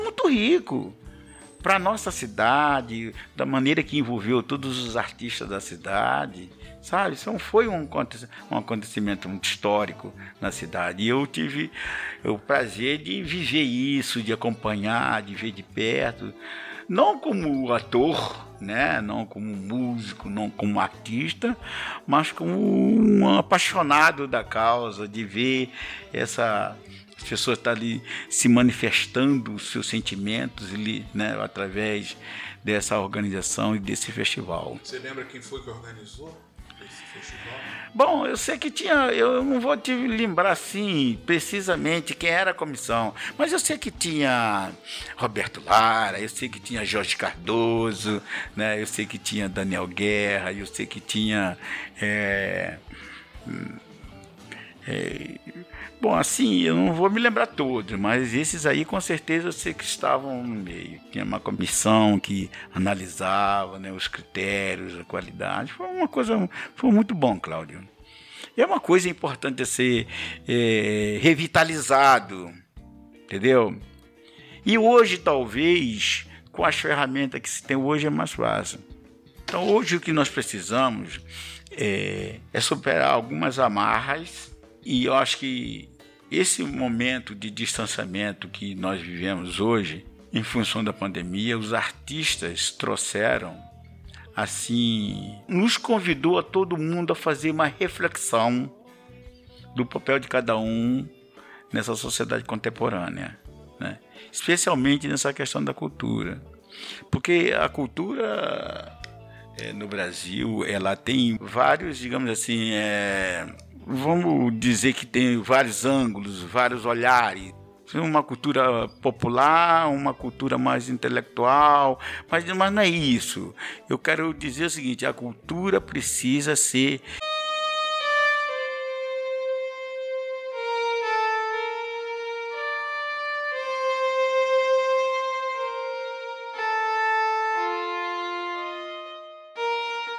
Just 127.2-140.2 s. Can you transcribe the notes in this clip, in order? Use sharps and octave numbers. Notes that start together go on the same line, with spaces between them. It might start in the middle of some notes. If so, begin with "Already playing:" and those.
Already playing: D#5
D5
C5
C5
A#4
A4
A#4
D5
C5
A#4
A4
F4
D#5
A#4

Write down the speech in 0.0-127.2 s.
muito rico para nossa cidade, da maneira que envolveu todos os artistas da cidade, sabe? Isso foi um, um acontecimento muito histórico na cidade. E eu tive o prazer de viver isso, de acompanhar, de ver de perto, não como ator, né? não como músico, não como artista, mas como um apaixonado da causa, de ver essa as pessoas estão tá ali se manifestando os seus sentimentos ali, né, através dessa organização e desse festival. Você lembra quem foi que organizou? esse festival? Bom, eu sei que tinha, eu não vou te lembrar assim precisamente quem era a comissão, mas eu sei que tinha Roberto Lara, eu sei que tinha Jorge Cardoso, né? Eu sei que tinha Daniel Guerra, eu sei que tinha é, é, Bom, assim, eu não vou me lembrar todos, mas esses aí com certeza eu sei que estavam no meio. Tinha uma comissão que analisava né, os critérios, a qualidade. Foi uma coisa, foi muito bom, Cláudio. É uma coisa importante ser é, revitalizado, entendeu? E hoje, talvez, com as ferramentas que se tem hoje, é mais fácil. Então, hoje o que nós precisamos é, é superar algumas amarras, e eu acho que esse momento de distanciamento que nós vivemos hoje, em função da pandemia, os artistas trouxeram, assim, nos convidou a todo mundo a fazer uma reflexão do papel de cada um nessa sociedade contemporânea, né? especialmente nessa questão da cultura. Porque a cultura é, no Brasil, ela tem vários, digamos assim, é, vamos dizer que tem vários ângulos, vários olhares. Uma cultura popular, uma cultura mais intelectual, mas, mas não é isso. Eu quero dizer o seguinte: a cultura precisa ser